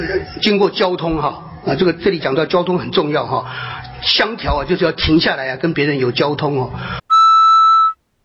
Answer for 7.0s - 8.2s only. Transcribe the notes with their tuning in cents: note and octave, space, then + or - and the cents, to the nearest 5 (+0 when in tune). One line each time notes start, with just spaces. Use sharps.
E6 +0